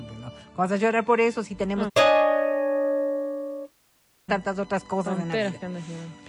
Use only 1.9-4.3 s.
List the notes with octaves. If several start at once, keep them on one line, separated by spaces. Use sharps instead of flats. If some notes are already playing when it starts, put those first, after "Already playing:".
D4 C#5 D#5 G#5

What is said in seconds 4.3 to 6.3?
tantas otras cosas en la vida?